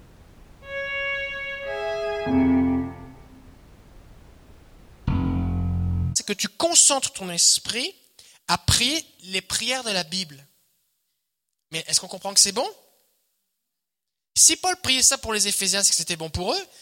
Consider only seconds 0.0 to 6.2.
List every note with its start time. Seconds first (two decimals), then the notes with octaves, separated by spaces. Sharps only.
0.64 C#5
1.64 G#4 E5 G#5
2.26 F2 C3
5.07 F1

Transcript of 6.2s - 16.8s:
c'est que tu concentres ton esprit à prier les prières de la Bible. Mais est-ce qu'on comprend que c'est bon? Si Paul priait ça pour les Éphésiens, c'est que c'était bon pour eux.